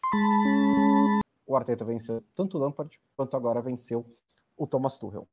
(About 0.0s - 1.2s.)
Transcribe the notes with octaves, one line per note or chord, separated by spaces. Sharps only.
C6
G#3 A5 B5
C#4
G#3